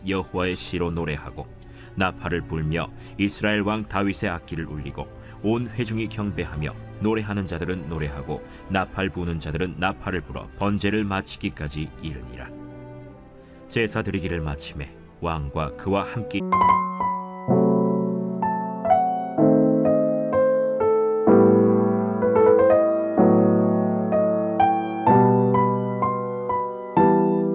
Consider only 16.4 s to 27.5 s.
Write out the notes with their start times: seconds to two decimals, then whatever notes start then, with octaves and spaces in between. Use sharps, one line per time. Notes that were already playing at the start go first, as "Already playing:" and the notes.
Already playing: F#3
16.52 C6
16.61 B5
16.69 C6
17.00 B5
17.48 C3 F#3 A3
18.42 A5
18.85 E5
18.90 F#5
19.38 D#3 A3 C4 E5
19.85 D#5
20.33 C5
20.80 A4
21.27 A2 G3 B3
22.22 B4
22.35 A4
22.46 B4
22.59 C5
22.70 D#5
23.17 A2 F#3 B3
24.12 D#5
24.60 G5
25.07 B2 G3 B3 A5
25.54 B5
26.02 C6
26.49 B5
26.97 E3 G3 B3 A5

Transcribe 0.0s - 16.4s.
여호와의 시로 노래하고 나팔을 불며 이스라엘 왕 다윗의 악기를 울리고 온 회중이 경배하며 노래하는 자들은 노래하고 나팔 부는 자들은 나팔을 불어 번제를 마치기까지 이르니라. 제사 드리기를 마침에 왕과 그와 함께